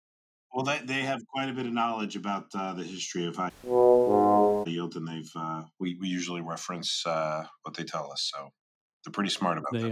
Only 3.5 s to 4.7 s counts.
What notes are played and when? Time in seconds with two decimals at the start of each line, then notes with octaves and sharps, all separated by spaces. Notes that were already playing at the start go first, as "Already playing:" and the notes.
3.66 B2
4.08 G#2